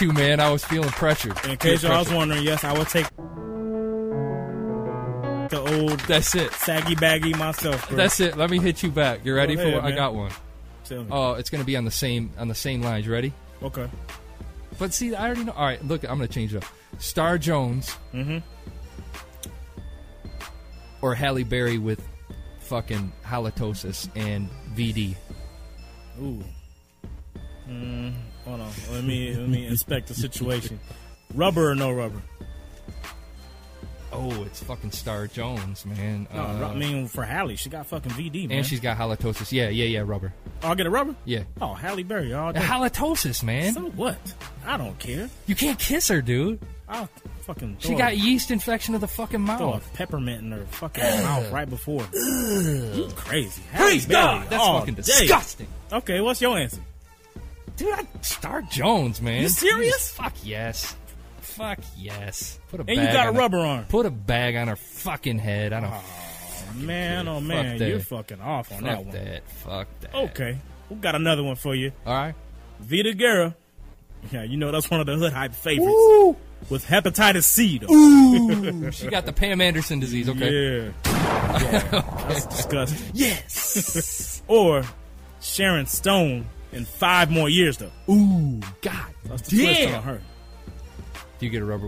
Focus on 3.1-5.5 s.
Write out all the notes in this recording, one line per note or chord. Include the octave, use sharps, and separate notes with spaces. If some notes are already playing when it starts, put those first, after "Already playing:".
E2
A3
A3
A3
A3
C#3
F#3
A3
B2
B2
B2
C#4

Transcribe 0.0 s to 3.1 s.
to, man. I was feeling pressured. In case y'all was wondering, yes, I would take